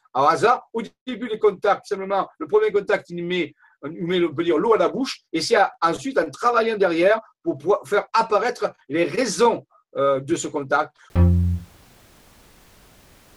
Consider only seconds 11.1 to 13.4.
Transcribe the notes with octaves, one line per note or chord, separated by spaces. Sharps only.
F2